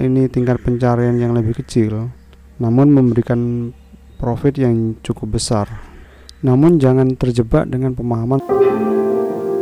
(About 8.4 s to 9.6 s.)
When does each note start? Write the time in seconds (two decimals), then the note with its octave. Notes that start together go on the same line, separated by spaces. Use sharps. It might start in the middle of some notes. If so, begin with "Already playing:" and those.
Already playing: F4
8.49 C4 G4
8.70 A3
8.89 E4
9.10 A#3
9.30 F3